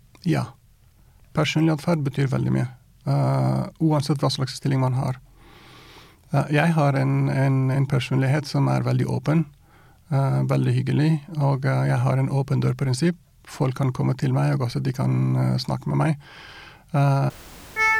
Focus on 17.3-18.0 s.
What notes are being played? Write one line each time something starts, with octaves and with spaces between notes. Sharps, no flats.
A4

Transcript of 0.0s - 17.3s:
Ja. Personlig atferd betyr veldig mye. Uh, uansett hva slags stilling man har. Uh, jeg har en, en, en, personlighet som er veldig åpen. Uh, veldig hyggelig. Og jeg har en åpen dør-prinsipp. Folk kan komme til meg, og også de kan snakke med meg.